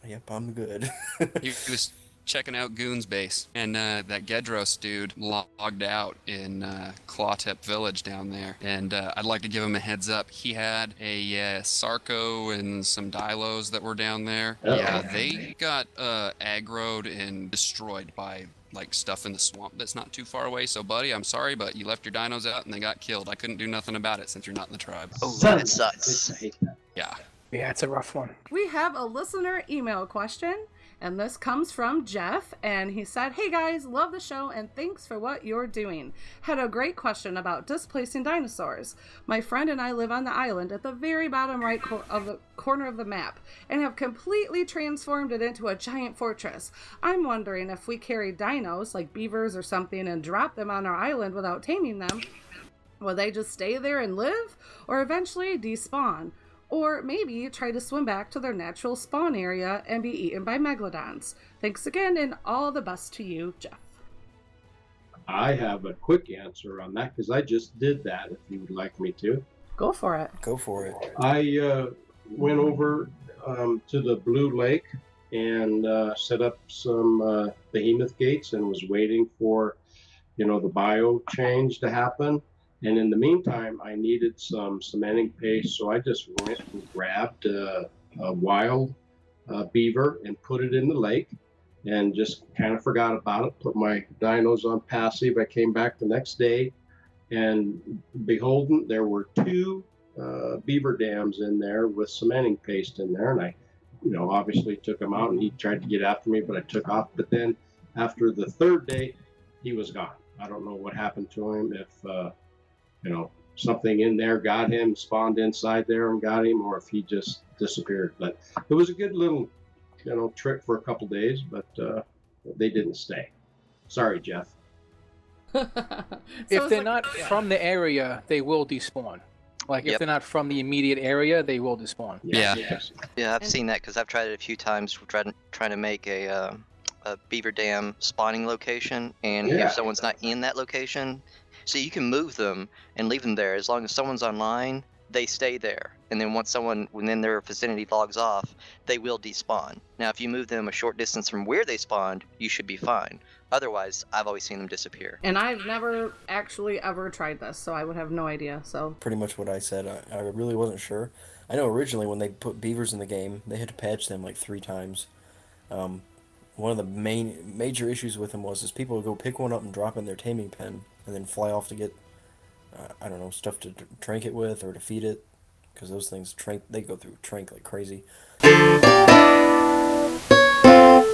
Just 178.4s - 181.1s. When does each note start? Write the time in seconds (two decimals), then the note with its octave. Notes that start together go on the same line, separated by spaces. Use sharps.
178.43 D3 F3 A4
178.83 A#2 G4 D5
179.08 B3 D4 E4 D5 D#5
180.31 C#5
180.64 C4 F4 A4